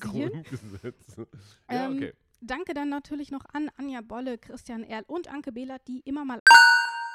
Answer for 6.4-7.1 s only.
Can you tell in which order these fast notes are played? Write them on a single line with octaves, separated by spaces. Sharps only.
G6 A#5 F#6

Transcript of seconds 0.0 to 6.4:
Grundgesetz. Ja, Ähm, okay. Danke dann natürlich noch an Anja Bolle, Christian Erl und Anke Behlert, die immer mal